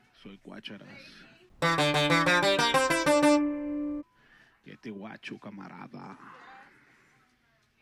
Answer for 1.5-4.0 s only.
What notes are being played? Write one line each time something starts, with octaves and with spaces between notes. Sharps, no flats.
E3
D3
D3
E3
F3
G3
A#3
C4
E4
D4
D4